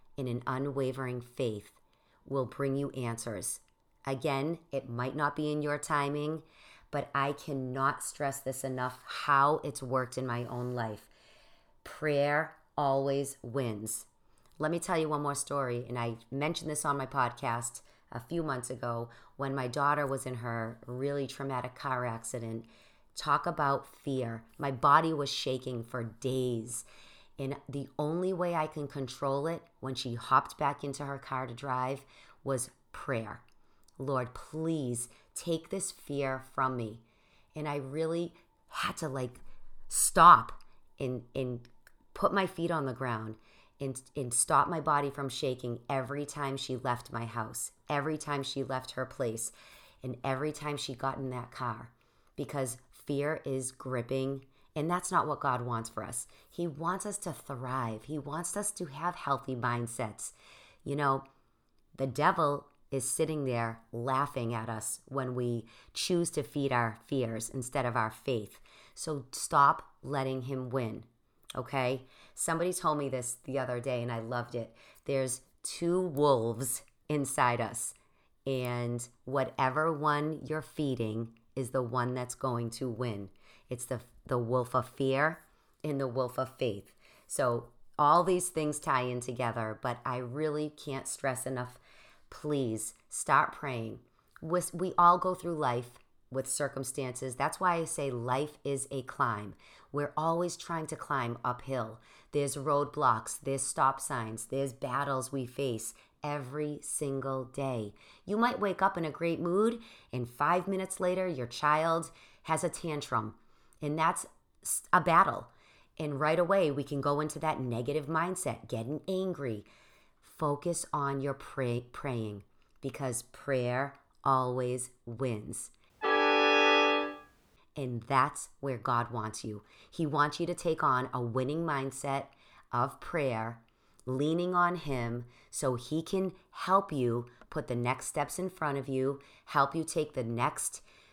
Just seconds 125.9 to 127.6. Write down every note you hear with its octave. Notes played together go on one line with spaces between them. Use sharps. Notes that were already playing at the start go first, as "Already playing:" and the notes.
B3 D4 G4 A4 G#5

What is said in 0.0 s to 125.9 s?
in an unwavering faith will bring you answers. Again, it might not be in your timing, but I cannot stress this enough how it's worked in my own life. Prayer always wins. Let me tell you one more story, and I mentioned this on my podcast a few months ago when my daughter was in her really traumatic car accident. Talk about fear. My body was shaking for days. And the only way I can control it when she hopped back into her car to drive was prayer. Lord, please take this fear from me. And I really had to like stop and, and put my feet on the ground and, and stop my body from shaking every time she left my house, every time she left her place, and every time she got in that car. Because fear is gripping and that's not what God wants for us. He wants us to thrive, He wants us to have healthy mindsets. You know, the devil is sitting there laughing at us when we choose to feed our fears instead of our faith. So stop letting him win. Okay? Somebody told me this the other day and I loved it. There's two wolves inside us, and whatever one you're feeding is the one that's going to win. It's the the wolf of fear and the wolf of faith. So all these things tie in together, but I really can't stress enough. Please start praying. We all go through life with circumstances. That's why I say life is a climb. We're always trying to climb uphill. There's roadblocks, there's stop signs, there's battles we face every single day. You might wake up in a great mood, and five minutes later, your child has a tantrum and that's a battle. And right away, we can go into that negative mindset, getting angry. Focus on your pray- praying because prayer always wins.